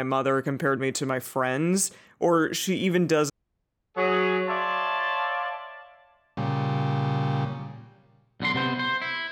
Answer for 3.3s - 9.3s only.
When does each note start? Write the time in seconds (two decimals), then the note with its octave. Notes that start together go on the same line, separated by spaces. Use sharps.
3.97 F#3 G#4
4.49 C#5 D5 E5 F5 A5 C6
6.37 A#2 C#3 G3
8.40 B1 D3 C6
8.55 C3 B3 C5
8.79 C5
9.02 E4